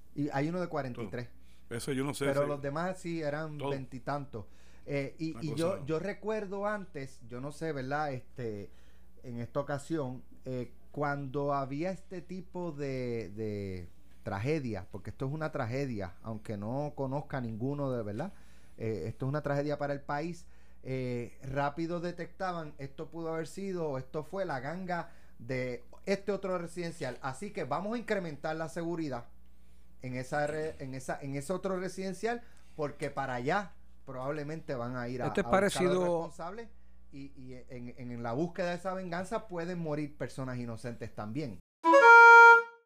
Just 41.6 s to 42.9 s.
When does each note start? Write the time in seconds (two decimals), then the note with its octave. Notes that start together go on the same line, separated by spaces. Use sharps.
41.84 E4
41.93 C#5
42.01 A#4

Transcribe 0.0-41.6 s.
Y hay uno de 43. Eso yo no sé. pero si- los demás sí eran Todo. veintitantos. Eh, y yo, yo recuerdo antes, yo no sé, ¿verdad? Este, en esta ocasión, eh, cuando había este tipo de, de tragedias, porque esto es una tragedia, aunque no conozca ninguno de verdad, eh, esto es una tragedia para el país. eh, rápido detectaban esto pudo haber sido, esto fue la ganga de este otro residencial. Así que vamos a incrementar la seguridad en esa en esa en ese otro residencial porque para allá probablemente van a ir a, Esto es a parecido- y, y en, en la búsqueda de esa venganza pueden morir personas inocentes también.